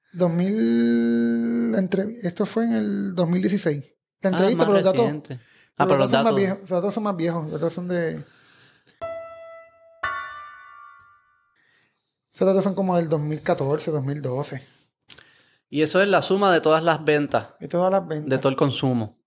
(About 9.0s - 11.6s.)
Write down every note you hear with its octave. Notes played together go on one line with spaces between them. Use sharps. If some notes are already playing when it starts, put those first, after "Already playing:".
E5
C#6 D6 F6 F#6 A6 B6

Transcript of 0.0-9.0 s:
2000... la entre- esto fue en el 2016. La Ah, entrevista, más pero los datos... Ah, pero los son más datos. viejos. Los datos son más viejos. Los datos son de...